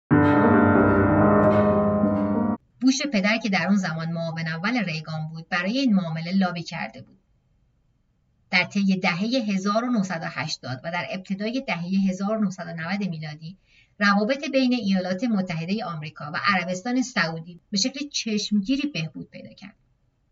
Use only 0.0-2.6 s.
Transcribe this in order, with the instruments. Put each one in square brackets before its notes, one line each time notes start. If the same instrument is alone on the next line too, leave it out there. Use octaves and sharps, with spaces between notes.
[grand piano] G2 [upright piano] D3
[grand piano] G#2
[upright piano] A#3
[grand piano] G2
[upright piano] C2 [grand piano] G2
[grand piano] G2
[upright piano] D#3
[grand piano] G#2
[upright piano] F2 [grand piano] G#2
[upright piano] G3
G2
A#3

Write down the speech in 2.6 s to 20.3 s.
بوش پدر که در اون زمان معاون اول ریگان بود برای این معامله لابی کرده بود. در طی دهه 1980 و در ابتدای دهه 1990 میلادی روابط بین ایالات متحده آمریکا و عربستان سعودی به شکل چشمگیری بهبود پیدا کرد.